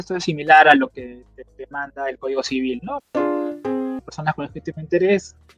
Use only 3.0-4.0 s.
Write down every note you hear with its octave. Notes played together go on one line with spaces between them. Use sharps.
D4 F4 G#4
C4 G#4